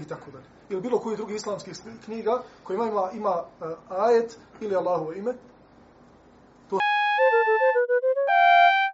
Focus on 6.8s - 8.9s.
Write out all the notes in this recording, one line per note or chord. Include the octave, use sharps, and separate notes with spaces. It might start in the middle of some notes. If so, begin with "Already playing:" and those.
Already playing: G#5
C5 A5
A#4
A4
C5
B4
B4
C5
C#5
F5 G5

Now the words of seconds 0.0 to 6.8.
i tako dalje. Ili bilo koji drugi islamski knjiga koji ima, ima uh, ajet ili Allahovo ime, to